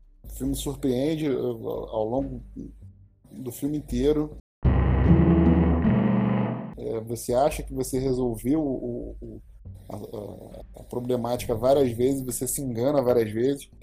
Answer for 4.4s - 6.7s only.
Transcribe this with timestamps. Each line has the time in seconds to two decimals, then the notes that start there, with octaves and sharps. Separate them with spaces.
4.65 C2 F#2 B2
5.06 D#2 C#3 E3 F3 G3
5.46 B3
5.84 B2 G3 A3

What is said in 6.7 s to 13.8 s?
É, você acha que você resolveu o, o, a, a, problemática várias vezes, você se engana várias vezes.